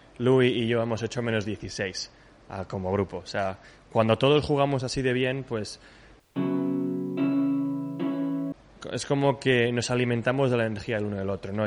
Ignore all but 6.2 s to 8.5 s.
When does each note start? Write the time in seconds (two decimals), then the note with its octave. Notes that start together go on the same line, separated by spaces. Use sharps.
6.36 C#3 F#3 B3 E4
7.17 C#3 E3 C#4 E4
8.00 E3 C#4 E4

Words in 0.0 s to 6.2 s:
Louis y yo hemos hecho menos 16. como grupo. O sea, cuando todos jugamos así de bien, pues